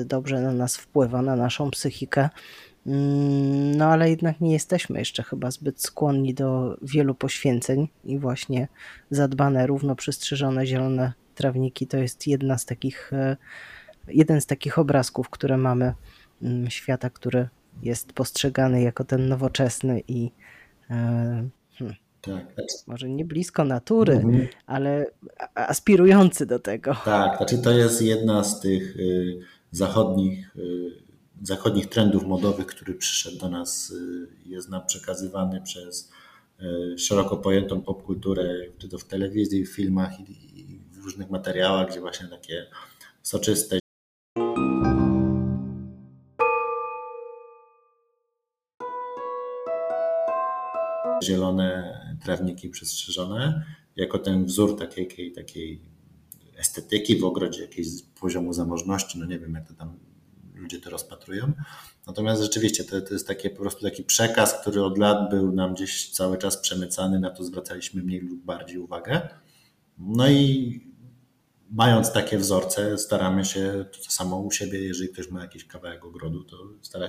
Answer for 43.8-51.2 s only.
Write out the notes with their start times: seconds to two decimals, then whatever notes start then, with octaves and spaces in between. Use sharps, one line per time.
44.36 A#2 F4 G#4
44.56 C2 D#6
44.81 C#2 B2 G5
44.96 F2 C3 G3
46.39 A#4 B4 A5 D6 D#7
48.80 B4
49.17 C#5
49.66 E5
49.90 F#5
50.28 C5
50.74 E5
51.04 B3